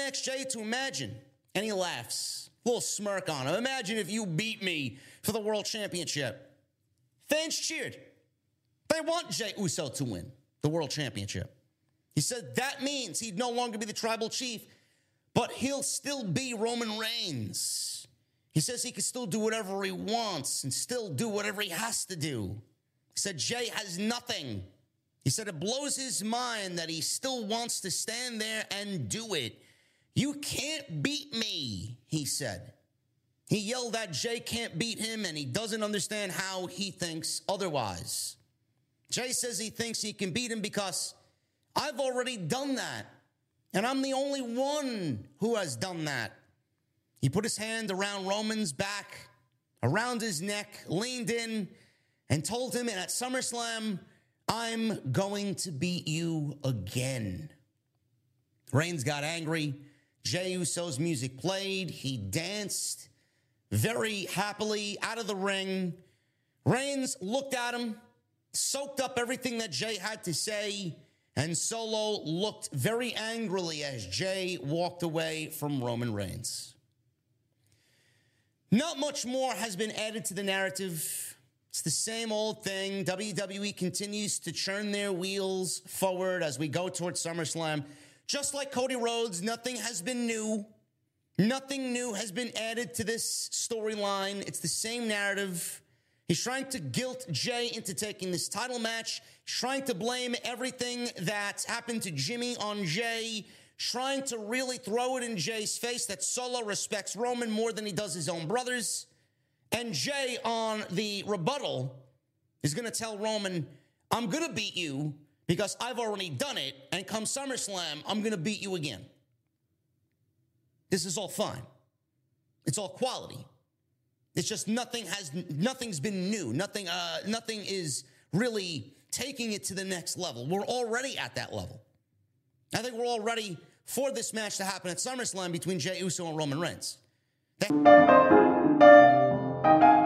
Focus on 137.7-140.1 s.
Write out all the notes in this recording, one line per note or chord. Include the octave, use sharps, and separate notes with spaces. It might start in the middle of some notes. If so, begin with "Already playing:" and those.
Already playing: D3
D5 F5
F2
C5 D#5
F2 F4 G#4
D3
D5 F5
C3
F2
D#3 D#5 G5
F5 G#5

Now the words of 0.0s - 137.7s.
asks Jey to imagine, and he laughs. Little smirk on him. Imagine if you beat me for the world championship. Fans cheered. They want Jey Uso to win the world championship. He said that means he'd no longer be the tribal chief, but he'll still be Roman Reigns. He says he can still do whatever he wants and still do whatever he has to do. He said Jey has nothing. He said it blows his mind that he still wants to stand there and do it. You can't beat me, he said. He yelled that Jey can't beat him and he doesn't understand how he thinks otherwise. Jey says he thinks he can beat him because I've already done that. And I'm the only one who has done that. He put his hand around Roman's back, around his neck, leaned in, and told him, and at SummerSlam, I'm going to beat you again. Reigns got angry. Jey Uso's music played. He danced very happily out of the ring. Reigns looked at him, soaked up everything that Jey had to say, and Solo looked very angrily as Jey walked away from Roman Reigns. Not much more has been added to the narrative. It's the same old thing. WWE continues to churn their wheels forward as we go towards SummerSlam. Just like Cody Rhodes, nothing has been new. Nothing new has been added to this storyline. It's the same narrative. He's trying to guilt Jey into taking this title match, trying to blame everything that's happened to Jimmy on Jey, trying to really throw it in Jey's face that Solo respects Roman more than he does his own brothers. And Jey on the rebuttal is going to tell Roman, I'm going to beat you because I've already done it. And come SummerSlam, I'm going to beat you again. This is all fine. It's all quality. It's just nothing has nothing's been new. Nothing uh, nothing is really taking it to the next level. We're already at that level. I think we're all ready for this match to happen at SummerSlam between Jey Uso and Roman Reigns. They